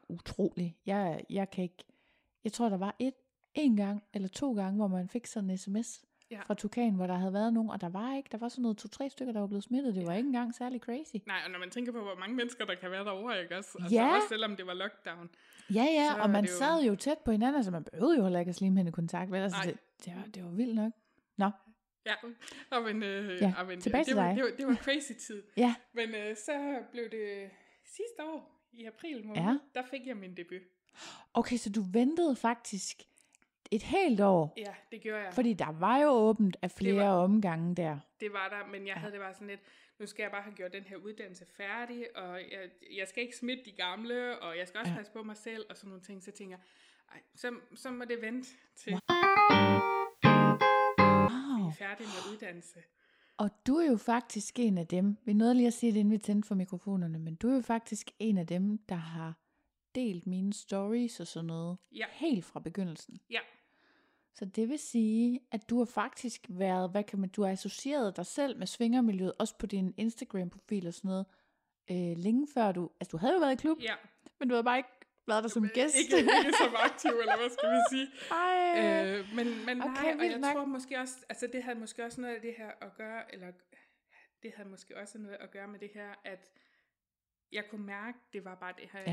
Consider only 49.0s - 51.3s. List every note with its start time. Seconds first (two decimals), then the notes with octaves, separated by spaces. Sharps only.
49.10 F4
49.23 G4
49.36 G#4
49.50 G#2 G3 D4 G4 A#4
50.24 D3 G3 A#3 D#4 G#4 C5
50.61 G#4 C5
50.98 G2 D#3 G3 G#4 C5